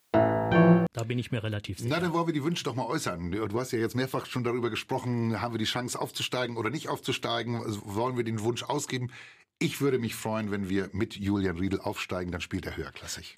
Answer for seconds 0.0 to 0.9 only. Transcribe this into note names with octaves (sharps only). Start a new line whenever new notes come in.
A1 E3
E3 F3 C#5 D5 G5